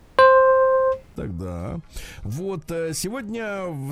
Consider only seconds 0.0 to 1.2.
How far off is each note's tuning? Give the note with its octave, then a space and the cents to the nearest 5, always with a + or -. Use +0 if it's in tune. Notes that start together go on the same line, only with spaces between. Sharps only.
C5 +5